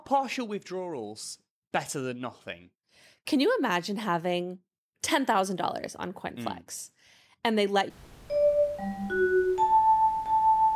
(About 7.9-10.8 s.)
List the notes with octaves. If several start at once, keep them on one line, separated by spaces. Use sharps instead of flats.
D5
G3
F#4
A5
A5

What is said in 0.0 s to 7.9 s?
partial withdrawals better than nothing? Can you imagine having ten thousand dollars on CoinFlex, and they let